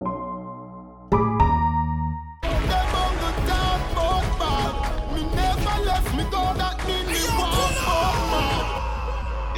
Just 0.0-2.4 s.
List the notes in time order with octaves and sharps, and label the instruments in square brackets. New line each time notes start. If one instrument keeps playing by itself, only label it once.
[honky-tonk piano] B1 C6
[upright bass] A2 [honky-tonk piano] G#4 B5 D6
[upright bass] D#2 [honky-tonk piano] A#5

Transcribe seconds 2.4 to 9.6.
Them on the dark but bad. Me never left me go that mean me want up mad.